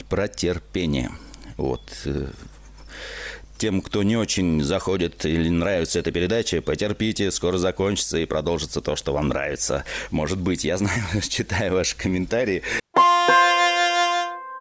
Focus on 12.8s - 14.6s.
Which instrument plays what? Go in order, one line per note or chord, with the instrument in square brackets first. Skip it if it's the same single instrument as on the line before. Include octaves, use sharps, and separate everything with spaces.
[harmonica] F4 [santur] C6
[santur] C5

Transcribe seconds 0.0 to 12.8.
про терпение. Вот э, тем, кто не очень заходит или нравится эта передача, потерпите, скоро закончится и продолжится то, что вам нравится. Может быть, я знаю, читаю ваши комментарии.